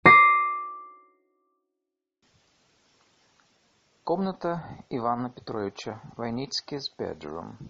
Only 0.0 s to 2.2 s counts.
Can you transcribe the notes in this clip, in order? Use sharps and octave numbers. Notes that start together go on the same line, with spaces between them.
D6 A#6 C7 D#7